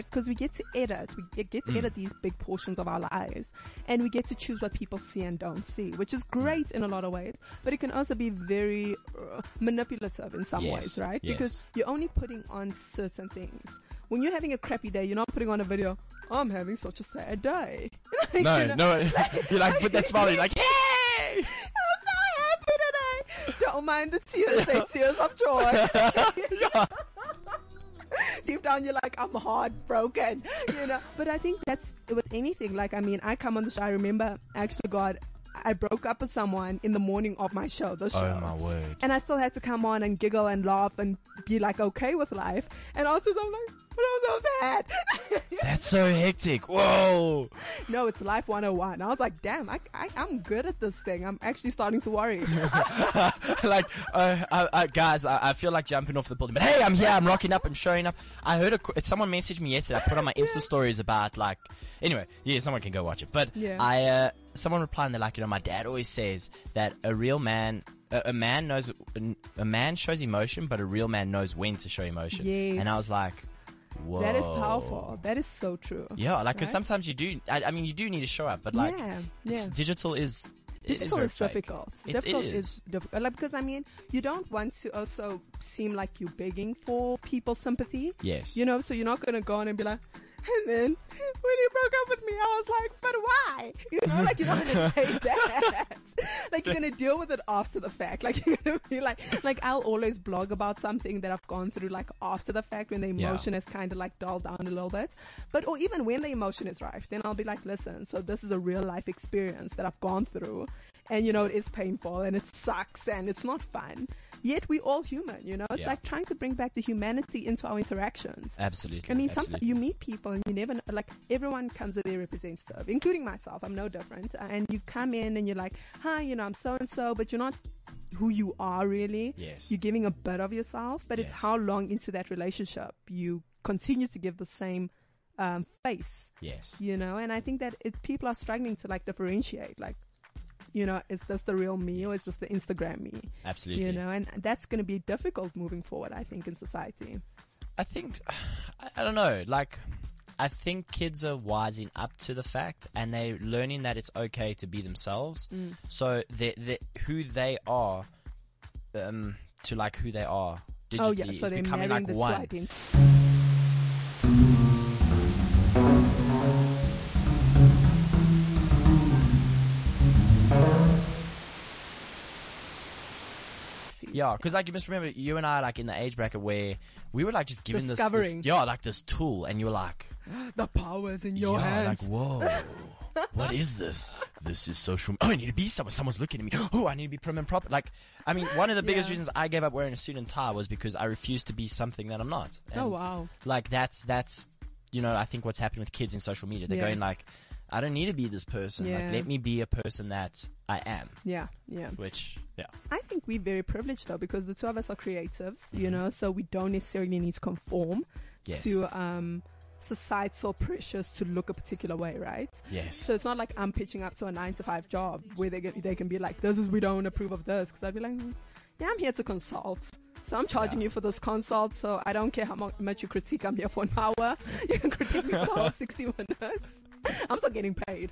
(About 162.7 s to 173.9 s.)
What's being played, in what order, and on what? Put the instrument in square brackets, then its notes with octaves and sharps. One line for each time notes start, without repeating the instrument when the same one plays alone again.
[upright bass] C#3
B2
C3
A#2
E2
F2
F2
F2
F#2
G#2
B2
C#3
D3
D3
B2
C3
C#3
D#3
D#3
D3
C3
C#3
D3
E3
E3
D#3
D3
D#3
D3
C3
B2
C3
D#3
C#3
G#2
A2
A#2
C#3
D#3
E3
D#3